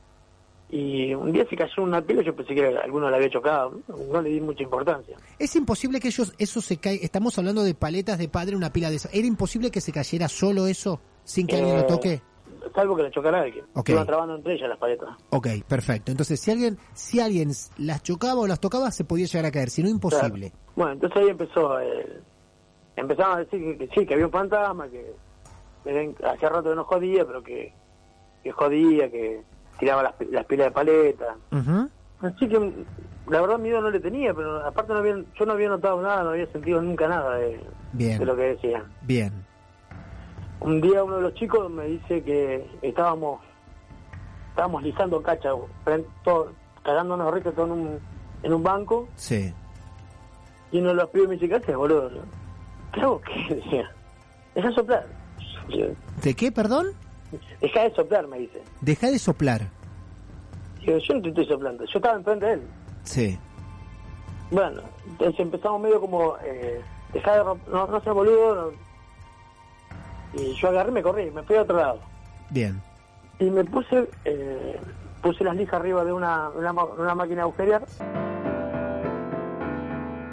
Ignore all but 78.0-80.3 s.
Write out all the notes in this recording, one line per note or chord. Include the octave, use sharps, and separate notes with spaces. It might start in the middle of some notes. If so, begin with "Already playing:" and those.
Already playing: G2 F3 A3 D4
G2 F3 A3 D4
E2 C3 G3 D4
E2 C3 G3 D4
C3 F3 B3 E4 A4
C3 F3 B3 E4 A4
E2 D3 A3
E2 D3 A3